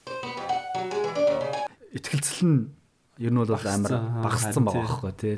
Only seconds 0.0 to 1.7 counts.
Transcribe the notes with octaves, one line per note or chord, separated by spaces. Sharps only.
C5
B3
F2
F#5
F#3
G#3
E3
D4
D#2
C#3
G#5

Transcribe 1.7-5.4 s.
ихтгэлцэл нь ер нь бол амар багассан байгаа байхгүй тий.